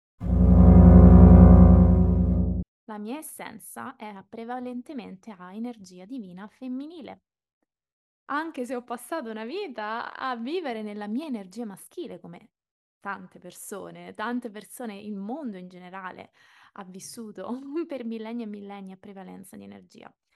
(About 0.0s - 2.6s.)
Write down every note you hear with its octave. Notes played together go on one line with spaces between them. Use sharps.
B1 F2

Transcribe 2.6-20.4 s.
La mia essenza è prevalentemente a energia divina femminile anche se ho passato una vita a vivere nella mia energia maschile, come tante persone, tante persone, il mondo in generale ha vissuto per millenni e millenni a prevalenza di energia